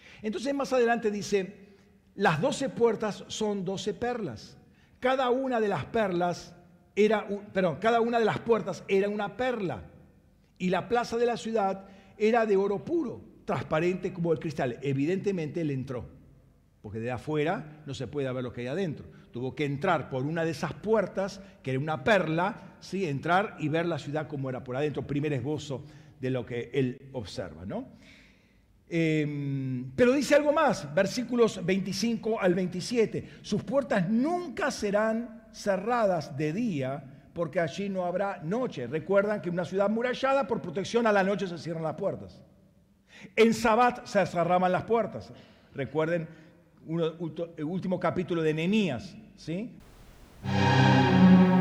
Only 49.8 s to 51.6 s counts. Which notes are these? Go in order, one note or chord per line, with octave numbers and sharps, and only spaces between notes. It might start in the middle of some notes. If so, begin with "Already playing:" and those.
G2 C3 G5 G#5 A#5
F#3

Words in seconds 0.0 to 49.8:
Entonces más adelante dice, las doce puertas son doce perlas. Cada una de las perlas era, perdón, cada una de las puertas era una perla. Y la plaza de la ciudad era de oro puro, transparente como el cristal. Evidentemente él entró, porque de afuera no se puede ver lo que hay adentro. Tuvo que entrar por una de esas puertas, que era una perla, ¿sí? entrar y ver la ciudad como era por adentro. Primer esbozo de lo que él observa, ¿no? Em, pero dice algo más, versículos 25 al 27. Sus puertas nunca serán cerradas de día porque allí no habrá noche. Recuerdan que en una ciudad murallada, por protección a la noche se cierran las puertas. En Sabbat se cerraban las puertas. Recuerden el último capítulo de Nehemías, ¿sí?